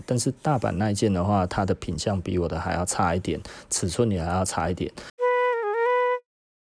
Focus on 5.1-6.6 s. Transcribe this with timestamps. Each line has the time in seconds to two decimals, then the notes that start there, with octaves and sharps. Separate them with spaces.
5.20 B4
5.53 A#4
5.63 G#4
5.74 A#4
5.86 B4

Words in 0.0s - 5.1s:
但是大阪那件的话，它的品相比我的还要差一点，尺寸也还要差一点。